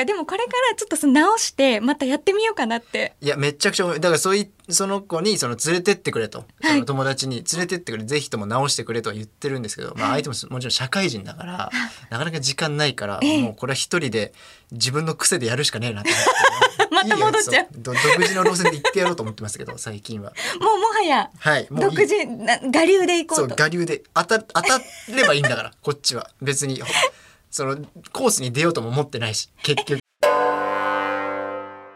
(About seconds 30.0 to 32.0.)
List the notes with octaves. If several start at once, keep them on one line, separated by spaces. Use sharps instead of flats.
G2 D3 B3 C5 D5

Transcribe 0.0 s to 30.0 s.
でもこれからちょっとその直してまたやってみようかなって。いやめちゃくちゃだからそういその子にその連れてってくれと、はいその友達に連れてってくれぜひとも直してくれとは言ってるんですけど、まあ相手ももちろん社会人だからなかなか時間ないから、ええもうこれは一人で自分の癖でやるしかねえなと思ってまた戻っちゃう。いい独自の路線で行ってやろうと思ってますけど 最近は。もうもはやはいもう独自な我流で行こそううと。我流で当た当たればいいんだから こっちは。別にほそのコースに出ようとも思ってないし結局。